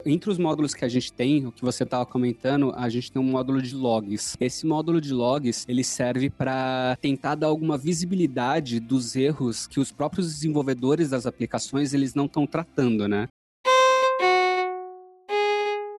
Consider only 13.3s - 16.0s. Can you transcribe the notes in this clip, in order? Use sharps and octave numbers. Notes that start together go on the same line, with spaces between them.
C5
F#4
G#4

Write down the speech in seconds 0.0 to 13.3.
Entre os módulos que a gente tem, o que você estava comentando, a gente tem um módulo de logs. Esse módulo de logs, ele serve para tentar dar alguma visibilidade dos erros que os próprios desenvolvedores das aplicações eles não estão tratando, né?